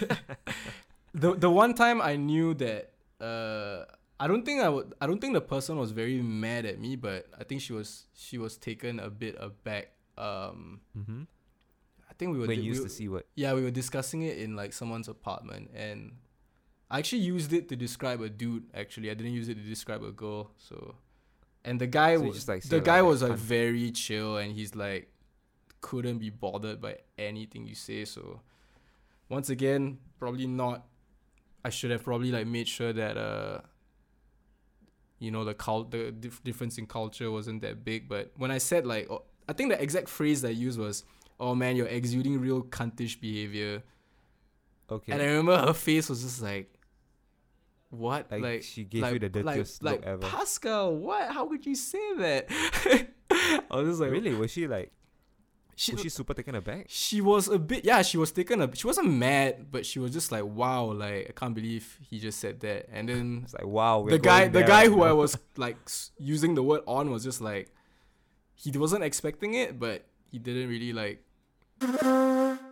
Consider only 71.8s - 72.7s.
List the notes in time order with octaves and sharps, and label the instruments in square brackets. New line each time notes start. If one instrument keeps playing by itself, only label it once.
[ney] C4
B3
C4
D#5
C4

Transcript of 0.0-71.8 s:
the the one time I knew that uh, I don't think I would. I don't think the person was very mad at me, but I think she was. She was taken a bit aback. Um, mm-hmm. I think we were. When di- we used were- the c word. yeah, we were discussing it in like someone's apartment, and I actually used it to describe a dude. Actually, I didn't use it to describe a girl. So, and the guy So was just, like, the guy like, was like very chill, and he's like couldn't be bothered by anything you say. So, once again, probably not. I should have probably like made sure that uh. You know the cult, the dif- difference in culture wasn't that big, but when I said like, oh, I think the exact phrase that I used was, "Oh man, you're exuding real cuntish behavior." Okay. And I remember her face was just like, "What?" like, Like, she gave like, you the like, dirtiest like look ever. Pascal, what? How could you say that? I was just like, really? Was she like? She, was she super taken aback? she was a bit, yeah. She was taken a. She wasn't mad, but she was just like, "Wow!" Like, I can't believe he just said that. And then It's like wow. The guy, the guy who I was like using the word on was just like, he wasn't expecting it, but he didn't really like